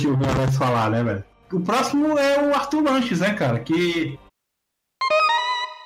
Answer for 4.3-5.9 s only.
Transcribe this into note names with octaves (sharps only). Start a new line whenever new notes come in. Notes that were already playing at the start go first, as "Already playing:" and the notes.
C6
D#5
D#6
A#5
B5